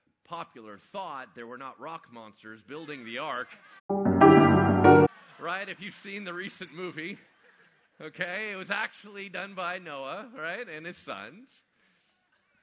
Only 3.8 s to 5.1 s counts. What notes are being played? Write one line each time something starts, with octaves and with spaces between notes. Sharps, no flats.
G3
F#2
D3 E4 G4
G2
F#3
G2
D3 F#4 A#4